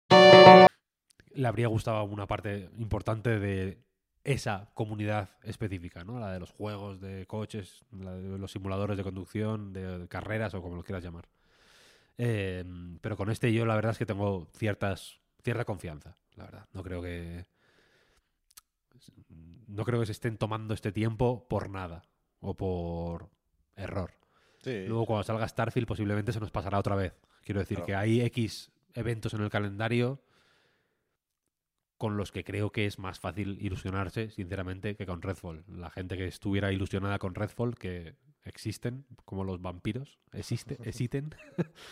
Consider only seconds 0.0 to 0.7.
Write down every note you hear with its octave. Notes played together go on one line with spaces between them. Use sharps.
F#3 D5
F#3
F#3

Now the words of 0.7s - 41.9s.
le habría gustado una parte importante de esa comunidad específica, ¿no? La de los juegos de coches, la de los simuladores de conducción, de carreras o como lo quieras llamar. Eh, pero con este yo la verdad es que tengo ciertas cierta confianza, la verdad. No creo que no creo que se estén tomando este tiempo por nada o por error. Sí. Luego cuando salga Starfield posiblemente se nos pasará otra vez. Quiero decir Claro. que hay X eventos en el calendario con los que creo que es más fácil ilusionarse, sinceramente, que con Redfall. La gente que estuviera ilusionada con Redfall, que existen, como los vampiros, existe, existen.